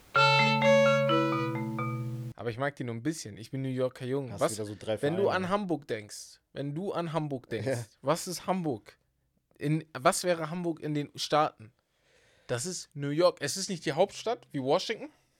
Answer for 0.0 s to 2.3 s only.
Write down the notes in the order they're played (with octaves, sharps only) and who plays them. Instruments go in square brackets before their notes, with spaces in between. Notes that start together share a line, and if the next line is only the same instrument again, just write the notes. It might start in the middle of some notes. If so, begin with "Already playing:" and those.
[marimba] C#3 [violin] A4
[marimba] A3
[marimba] A3 [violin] C#5
[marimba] C#3
[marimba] E4 [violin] B4
[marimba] B2
A3
B2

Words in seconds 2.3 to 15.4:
Aber ich mag die nur ein bisschen. Ich bin New Yorker Jung. Hast Was, so wenn du an Hamburg denkst, wenn du an Hamburg denkst, Ja. was ist Hamburg? In, was wäre Hamburg in den Staaten? Das ist New York. Es ist nicht die Hauptstadt wie Washington,